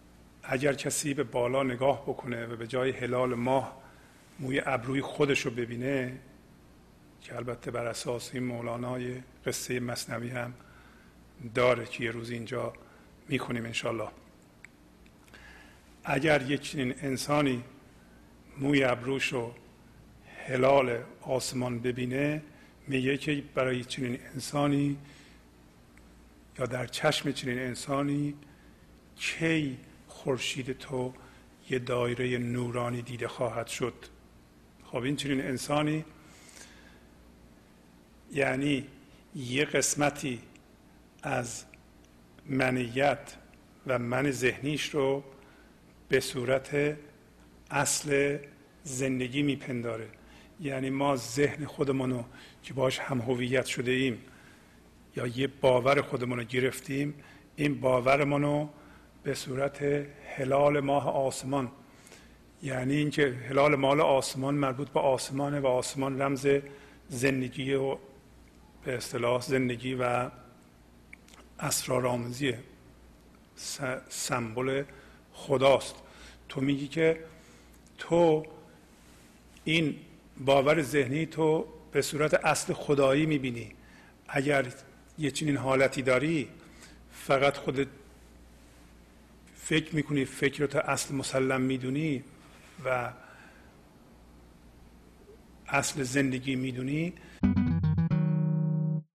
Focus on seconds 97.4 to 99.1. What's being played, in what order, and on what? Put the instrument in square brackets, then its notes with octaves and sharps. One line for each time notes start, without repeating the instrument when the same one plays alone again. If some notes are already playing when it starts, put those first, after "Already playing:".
[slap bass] F#2 G3 B3
G3 B3
D#3
E3
D#3
E3
D#3 F#3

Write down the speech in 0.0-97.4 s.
اگر کسی به بالا نگاه بکنه و به جای هلال ماه موی ابروی خودش رو ببینه که البته بر اساس این مولانای قصه مصنوی هم داره که یه روز اینجا می‌کنیم انشالله اگر یک چنین انسانی موی ابروش رو هلال آسمان ببینه میگه که برای چنین انسانی یا در چشم چنین انسانی کی خورشید تو یه دایره نورانی دیده خواهد شد؟ خب این چنین انسانی یعنی یه قسمتی از منیت و من ذهنیش رو به صورت اصل زندگی میپنداره. یعنی ما ذهن خودمون که باش هم هویت شده ایم یا یه باور خودمون رو گرفتیم این باورمون رو به صورت هلال ماه آسمان یعنی اینکه هلال مال آسمان مربوط به آسمان و آسمان رمز زندگی و به اصطلاح زندگی و اسرارآمیزی سمبل خداست. تو میگی که تو این باور ذهنی تو به صورت اصل خدایی می‌بینی. اگر یه چنین حالتی داری فقط خودت فکر می‌کنی فکر رو تا اصل مسلم می‌دونی و اصل زندگی می‌دونی